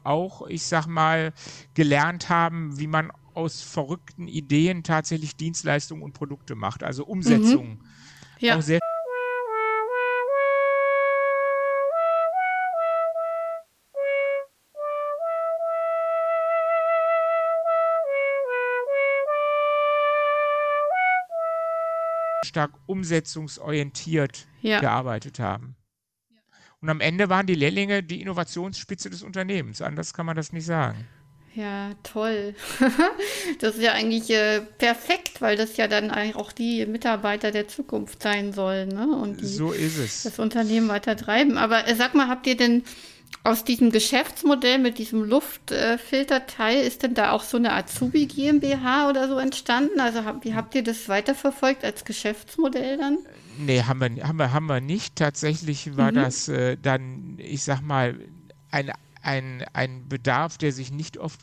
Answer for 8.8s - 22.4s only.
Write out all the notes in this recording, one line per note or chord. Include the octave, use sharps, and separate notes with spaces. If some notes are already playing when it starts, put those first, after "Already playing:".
Already playing: E5
B4
A4
B4
C#5
E5
F#5
E5
E5
C#5
D5
E5
E5
E5
C#5
B4
C#5
D5
F#5
E5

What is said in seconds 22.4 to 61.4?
stark umsetzungsorientiert Ja. gearbeitet haben. Und am Ende waren die Lehrlinge die Innovationsspitze des Unternehmens. Anders kann man das nicht sagen. Ja, toll. das ist ja eigentlich äh, perfekt, weil das ja dann eigentlich auch die Mitarbeiter der Zukunft sein sollen, ne? Und die So ist es. das Unternehmen weiter treiben. Aber äh, sag mal, habt ihr denn aus diesem Geschäftsmodell mit diesem Luftfilterteil ist denn da auch so eine Azubi GmbH oder so entstanden? Also hab, wie habt ihr das weiterverfolgt als Geschäftsmodell dann? Nee, haben wir, haben wir, haben wir nicht. Tatsächlich war mhm. das äh, dann, ich sag mal, ein, ein, ein Bedarf, der sich nicht oft